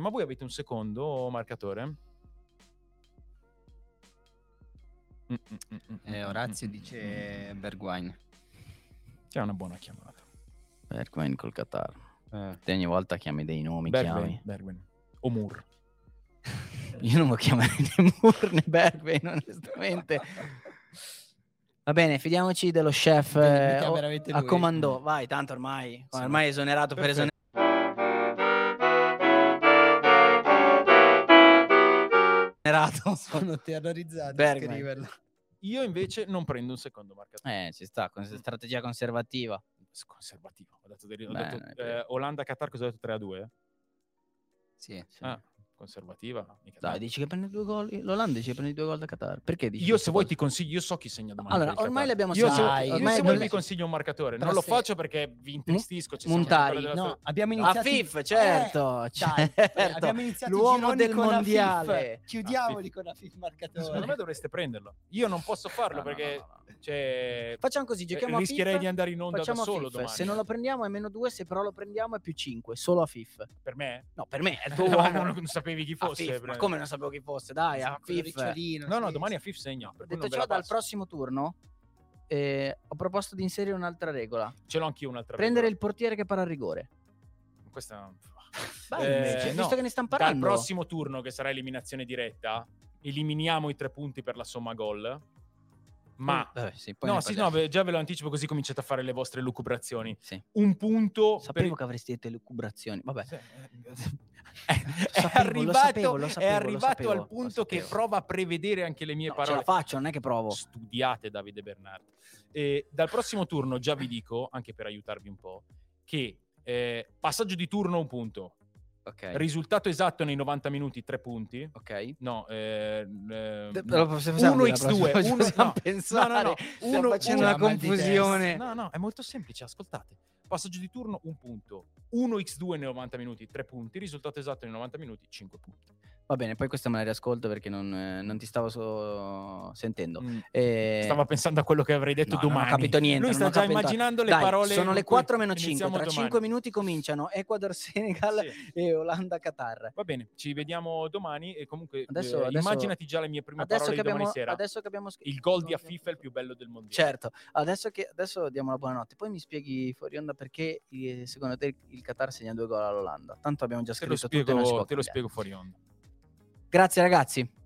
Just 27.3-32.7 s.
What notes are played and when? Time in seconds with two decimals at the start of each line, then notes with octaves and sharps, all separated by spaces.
27.55 A#2 G3 C#4 E4
27.96 A#2 G3 A#3 D4 F#4
28.37 G3 B3 D4 A#4
28.79 E3 B3 F#4 B4 E5
29.20 C#3 F#3 B3 E4
29.62 D3 A#3 E4 A#4 D5
30.03 D3 F#3 A#3
30.44 D2 D3 G3 C#4 G4
30.86 B2 F#3 A#3 E4 G4
31.27 B2 A#3 C#4 E4
31.69 F#3 B3 E4 G4
32.10 F#3 C#4 G4 A#4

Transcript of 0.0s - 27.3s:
Ma voi avete un secondo marcatore? Mm, mm, mm, mm, Eh, Orazio dice Bergwine. Che è una buona chiamata. Bergwijn col Qatar. Eh. Te ogni volta chiami dei nomi, Bergwijn, chiami. Bergwijn. O Moore. Io non lo chiamerei né Moore né Bergwijn, onestamente. Va bene, fidiamoci dello chef eh, a comando. Vai, tanto ormai, ormai esonerato per Perfetto.